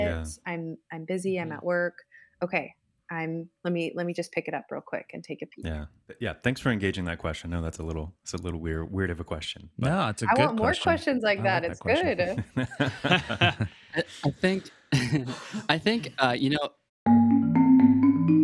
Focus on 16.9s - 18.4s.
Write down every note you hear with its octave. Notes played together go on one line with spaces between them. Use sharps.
G#2 A#3
C#4
E3
C4
G#2 B3
C#4
E3
D#4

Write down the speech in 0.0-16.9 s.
Yeah. I'm I'm busy, I'm Mhm. at work. Okay. I'm let me let me just pick it up real quick and take a peek. Yeah, yeah. Thanks for engaging that question. No, that's a little, it's a little weird, weird of a question. but- No, it's a I good I want more question. questions like I that. like it's question. good. I, I think, I think, uh, you know,